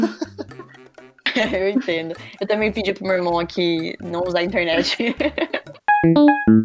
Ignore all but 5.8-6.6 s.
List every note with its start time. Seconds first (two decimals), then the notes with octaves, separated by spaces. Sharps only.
5.88 G#5
6.04 E3
6.16 D4
6.28 G#5
6.48 A2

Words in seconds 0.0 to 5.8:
eu entendo. Eu também pedi pro meu irmão aqui não usar a internet.